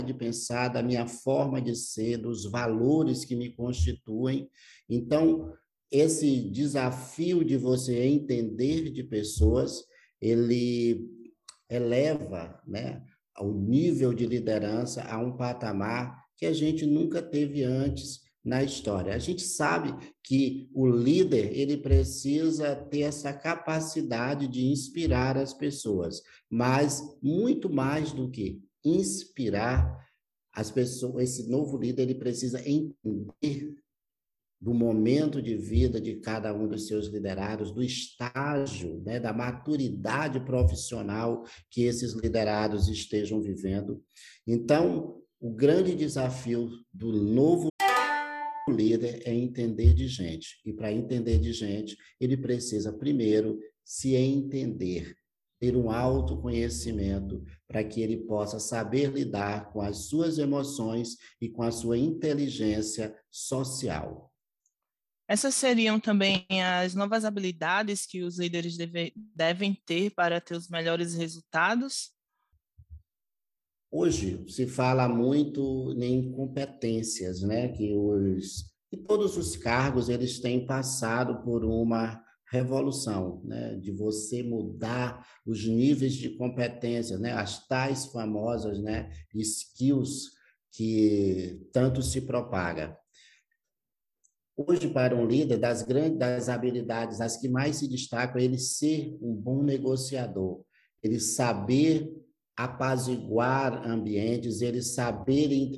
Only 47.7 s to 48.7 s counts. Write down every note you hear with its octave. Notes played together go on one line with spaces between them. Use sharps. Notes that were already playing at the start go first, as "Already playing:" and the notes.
G4
B3
D4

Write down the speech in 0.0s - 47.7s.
de pensar, da minha forma de ser, dos valores que me constituem. Então, esse desafio de você entender de pessoas, ele eleva, né, o nível de liderança a um patamar que a gente nunca teve antes na história. A gente sabe que o líder ele precisa ter essa capacidade de inspirar as pessoas, mas muito mais do que inspirar as pessoas, esse novo líder ele precisa entender do momento de vida de cada um dos seus liderados, do estágio, né, da maturidade profissional que esses liderados estejam vivendo. Então, o grande desafio do novo